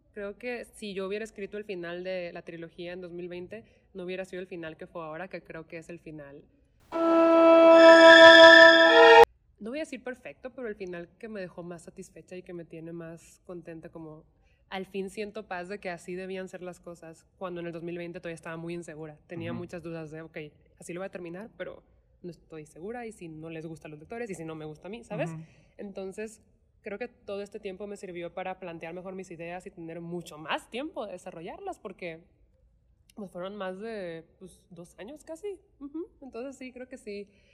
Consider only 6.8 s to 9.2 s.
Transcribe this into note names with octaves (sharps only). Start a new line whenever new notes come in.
E4
G#6 A6
A#4 G#5 A#5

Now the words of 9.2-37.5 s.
no voy a decir perfecto, pero el final que me dejó más satisfecha y que me tiene más contenta, como al fin siento paz de que así debían ser las cosas, cuando en el 2020 todavía estaba muy insegura. Tenía muchas dudas de, ok, así lo voy a terminar, pero no estoy segura y si no les gusta a los lectores y si no me gusta a mí, ¿sabes? Entonces, creo que todo este tiempo me sirvió para plantear mejor mis ideas y tener mucho más tiempo de desarrollarlas, porque pues, fueron más de pues, dos años casi. Ujú. Entonces, sí, creo que sí,